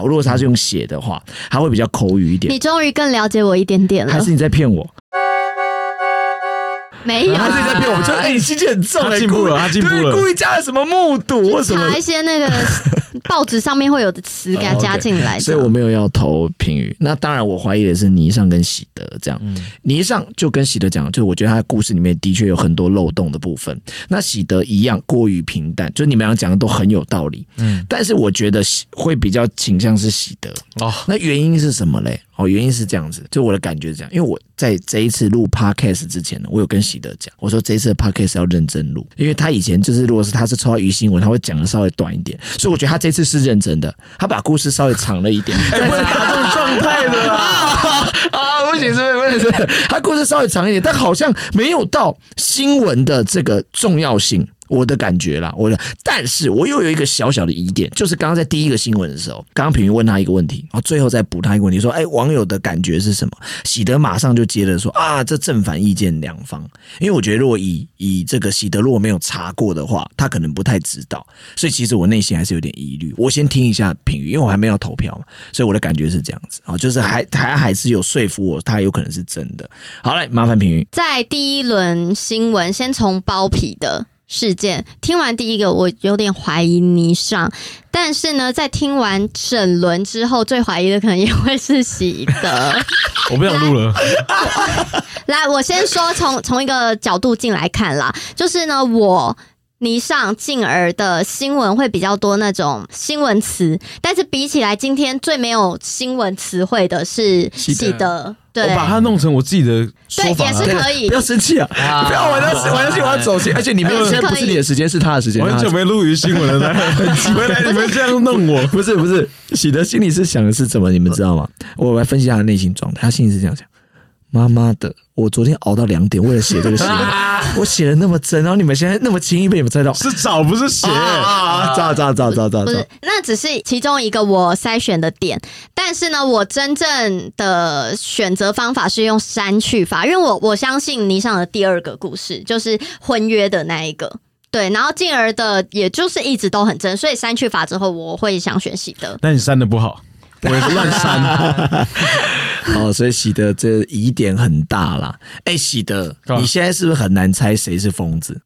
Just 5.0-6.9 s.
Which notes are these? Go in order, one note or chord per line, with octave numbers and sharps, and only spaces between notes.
G4 C#5 F#5
G4 C#5 F#5
G4 C#5 F#5
G4 C#5 F#5